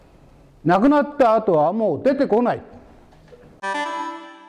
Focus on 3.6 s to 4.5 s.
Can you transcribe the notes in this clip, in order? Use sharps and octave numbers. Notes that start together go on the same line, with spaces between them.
G3
D4
E4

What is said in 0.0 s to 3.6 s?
亡くなった後はもう出てこない。